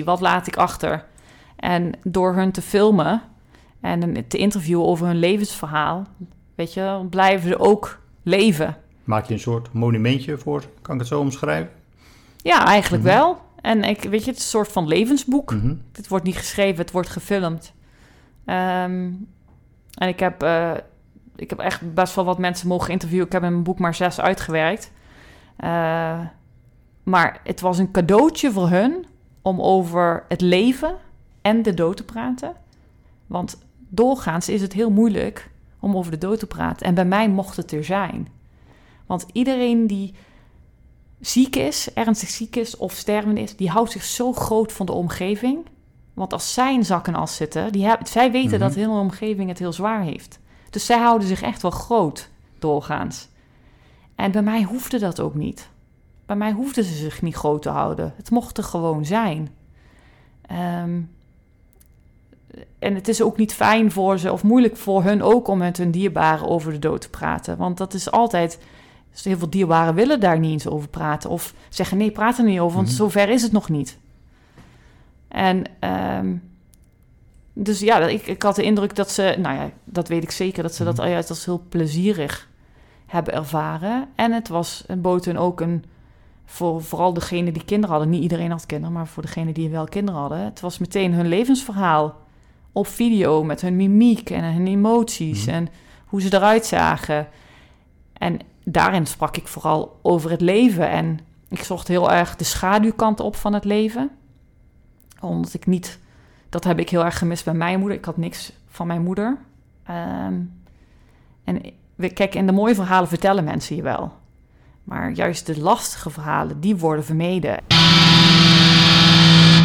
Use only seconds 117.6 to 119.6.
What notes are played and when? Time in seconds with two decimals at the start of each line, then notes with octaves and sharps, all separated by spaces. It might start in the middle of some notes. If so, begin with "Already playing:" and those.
117.71 E3 F#3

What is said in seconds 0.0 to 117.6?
Wat laat ik achter? En door hun te filmen en te interviewen over hun levensverhaal, weet je, blijven ze ook leven. Maak je een soort monumentje voor, kan ik het zo omschrijven? Ja, eigenlijk Mhm. wel. En ik, weet je, het is een soort van levensboek. Mhm. Het wordt niet geschreven, het wordt gefilmd. Ehm, en ik heb, eh, ik heb echt best wel wat mensen mogen interviewen. Ik heb in mijn boek maar zes uitgewerkt. Eh, maar het was een cadeautje voor hun om over het leven en de dood te praten. Want doorgaans is het heel moeilijk om over de dood te praten. En bij mij mocht het er zijn. Want iedereen die ziek is, ernstig ziek is of stervende is, die houdt zich zo groot van de omgeving. Want als zij in zak en as zitten, die hebben, zij weten Mhm. dat de hele omgeving het heel zwaar heeft. Dus zij houden zich echt wel groot doorgaans. En bij mij hoefde dat ook niet. Bij mij hoefden ze zich niet groot te houden. Het mocht er gewoon zijn. Ehm, en het is ook niet fijn voor ze of moeilijk voor hun ook om met hun dierbaren over de dood te praten. Want dat is altijd. dus heel veel dierbaren willen daar niet eens over praten. Of zeggen: nee, praat er niet over, want Mhm. zover is het nog niet. En ehm, dus ja, ik, ik had de indruk dat ze, nou ja, dat weet ik zeker, dat ze dat Mhm. juist als heel plezierig hebben ervaren. En het was, het bood hun ook een, voor vooral degene die kinderen hadden, niet iedereen had kinderen, maar voor degene die wel kinderen hadden, het was meteen hun levensverhaal op video met hun mimiek en hun emoties Mhm. en hoe ze eruit zagen. En daarin sprak ik vooral over het leven en ik zocht heel erg de schaduwkant op van het leven. Omdat ik niet, dat heb ik heel erg gemist bij mijn moeder. Ik had niks van mijn moeder. Ehm, en we- kijk, in de mooie verhalen vertellen mensen je wel. Maar juist de lastige verhalen, die worden vermeden.